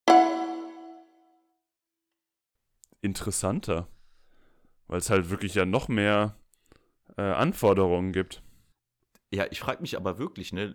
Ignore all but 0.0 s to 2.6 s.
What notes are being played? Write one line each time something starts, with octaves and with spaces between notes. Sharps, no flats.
E4 F#5